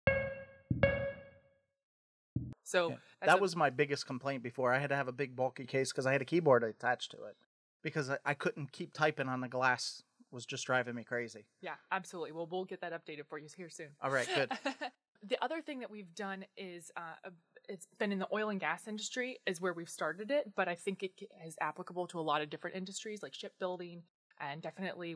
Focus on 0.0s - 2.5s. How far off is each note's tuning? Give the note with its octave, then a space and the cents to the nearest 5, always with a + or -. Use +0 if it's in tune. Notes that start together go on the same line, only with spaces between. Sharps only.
C#5 -35
C#5 -10